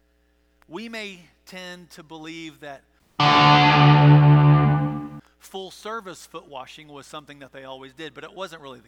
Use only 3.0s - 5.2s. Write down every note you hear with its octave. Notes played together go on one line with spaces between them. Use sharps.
D2 D3